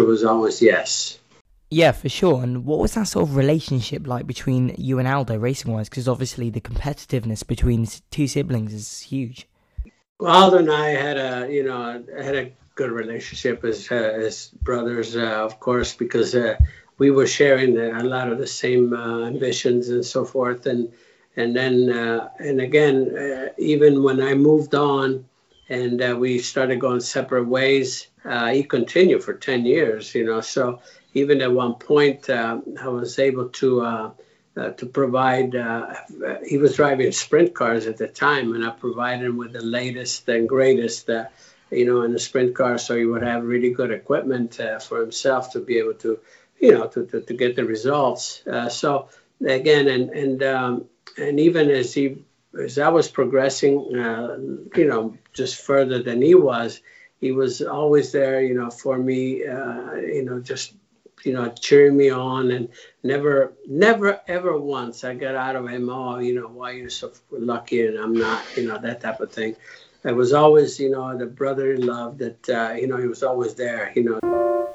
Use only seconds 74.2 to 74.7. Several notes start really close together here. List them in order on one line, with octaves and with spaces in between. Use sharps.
F4 F#4 D5